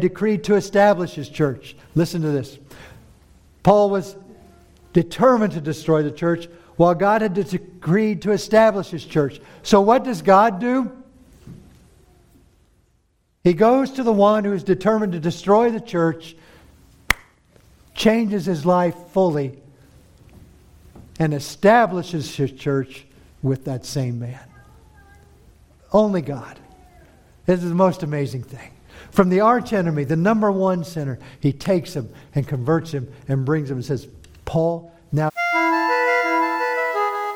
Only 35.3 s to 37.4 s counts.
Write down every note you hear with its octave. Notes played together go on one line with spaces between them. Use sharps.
F5
E4
A5
B4
F5
E4
A5
B4
E5
G#4
G#4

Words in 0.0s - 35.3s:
decreed to establish his church. Listen to this. Paul was determined to destroy the church while God had decreed to establish his church. So, what does God do? He goes to the one who is determined to destroy the church, changes his life fully, and establishes his church with that same man. Only God. This is the most amazing thing. From the archenemy, the number one sinner, he takes him and converts him and brings him and says, Paul, now